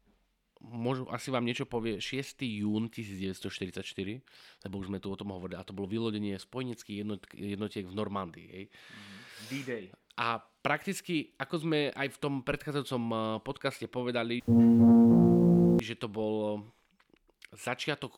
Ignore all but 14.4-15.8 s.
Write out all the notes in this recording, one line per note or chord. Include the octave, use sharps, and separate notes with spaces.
A#2
A#2
F3
F3